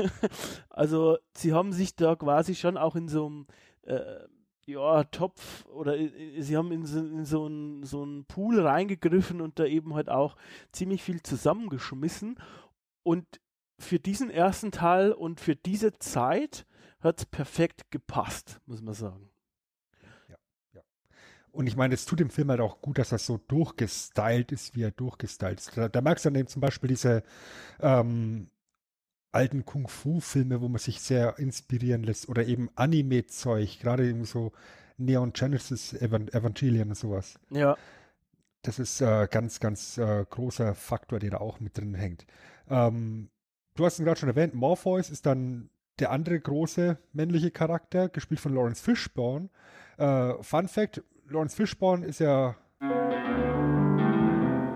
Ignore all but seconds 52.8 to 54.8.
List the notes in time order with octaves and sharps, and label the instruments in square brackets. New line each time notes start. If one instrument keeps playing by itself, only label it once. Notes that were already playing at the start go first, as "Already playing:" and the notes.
Already playing: [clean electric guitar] C#3
[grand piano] B3
[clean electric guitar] B2 [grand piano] B3
[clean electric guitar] A#2
[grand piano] D2 [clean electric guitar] B2
[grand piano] D3
G3
[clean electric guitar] A2 [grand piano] G#3
[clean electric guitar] A2
[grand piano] E2
[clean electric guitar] F#2
[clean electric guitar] F2 [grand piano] C3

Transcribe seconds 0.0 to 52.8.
also sie haben sich da quasi schon auch in so einem äh, ja, Topf oder äh, sie haben in so, in so einen so Pool reingegriffen und da eben halt auch ziemlich viel zusammengeschmissen und für diesen ersten Teil und für diese Zeit hat's perfekt gepasst, muss man sagen. Und ich meine, es tut dem Film halt auch gut, dass das so durchgestylt ist, wie er durchgestylt ist. Da, da merkst du dann eben zum Beispiel diese ähm, alten Kung-Fu-Filme, wo man sich sehr inspirieren lässt oder eben Anime-Zeug, gerade eben so Neon Genesis Evangelion und sowas. Ja. Das ist äh, ganz, ganz äh, großer Faktor, der da auch mit drin hängt. Ähm, du hast ihn gerade schon erwähnt, Morpheus ist dann der andere große männliche Charakter, gespielt von Lawrence Fishburne. Äh, Fun Fact, Lawrence Fishburne ist ja,